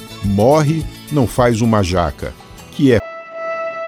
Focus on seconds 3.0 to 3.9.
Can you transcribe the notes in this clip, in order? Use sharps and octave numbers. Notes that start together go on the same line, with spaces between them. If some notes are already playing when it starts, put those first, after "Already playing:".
Already playing: E5
E5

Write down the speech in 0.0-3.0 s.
Morre, não faz uma jaca, que é